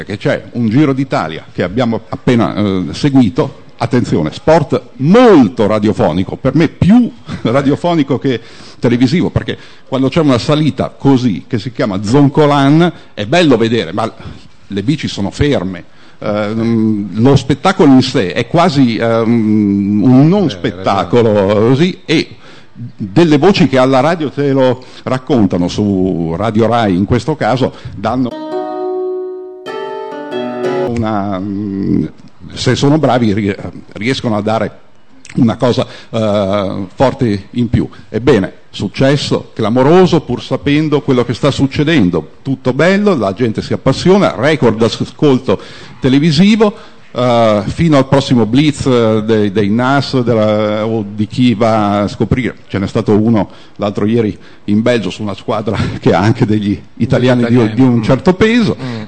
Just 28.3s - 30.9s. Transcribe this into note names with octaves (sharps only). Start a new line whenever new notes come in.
D#4
F#4
G4 A4 D#5
D4
B2 E5
C#3 E4 B4 A5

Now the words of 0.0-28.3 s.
Che c'è un Giro d'Italia che abbiamo appena eh, seguito, attenzione, sport molto radiofonico, per me più radiofonico che televisivo, perché quando c'è una salita così, che si chiama Zoncolan, è bello vedere, ma le bici sono ferme. Uh, lo spettacolo in sé è quasi um, un non spettacolo così, e delle voci che alla radio te lo raccontano, su Radio Rai in questo caso, danno